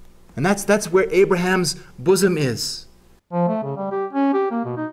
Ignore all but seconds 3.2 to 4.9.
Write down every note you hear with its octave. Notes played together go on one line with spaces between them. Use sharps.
F3
A3
C#3
G3
G4
C#4
G4
A#3
B2
D#4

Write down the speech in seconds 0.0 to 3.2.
And that's, that's where Abraham's bosom is.